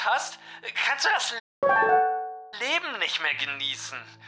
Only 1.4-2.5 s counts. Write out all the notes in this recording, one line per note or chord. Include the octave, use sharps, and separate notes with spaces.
C#5
G5
A5
A4
F#5